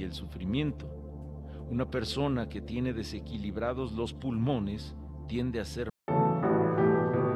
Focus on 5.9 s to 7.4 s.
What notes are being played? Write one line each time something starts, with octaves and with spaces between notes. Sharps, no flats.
E2 C#3 F#3 A3 A4
A1 A2 G3 F#4
E2 B2 A3 G4
B2